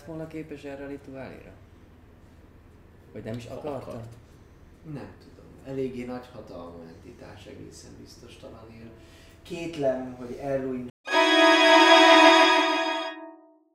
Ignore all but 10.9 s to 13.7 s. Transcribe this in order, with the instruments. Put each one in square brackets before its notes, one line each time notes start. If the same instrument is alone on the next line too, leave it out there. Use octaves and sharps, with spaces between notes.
[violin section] D#4 E4 F#4 A#5 D#6 G#6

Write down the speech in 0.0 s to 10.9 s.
volna képes erre a rituálira? Vagy nem is Ha akarta? akart. Nem tudom. Eléggé nagy hatalmú entitás egészen biztos talán él. Kétlem, hogy Erluin